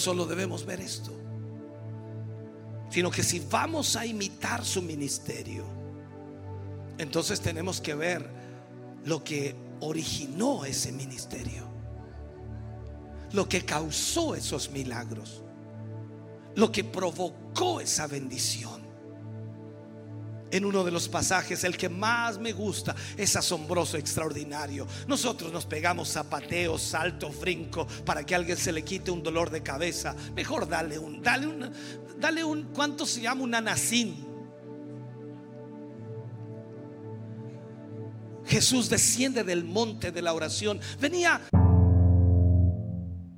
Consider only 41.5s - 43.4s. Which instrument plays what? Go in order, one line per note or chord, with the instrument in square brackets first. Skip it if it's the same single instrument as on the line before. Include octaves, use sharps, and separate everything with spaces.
[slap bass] F2 A2 D3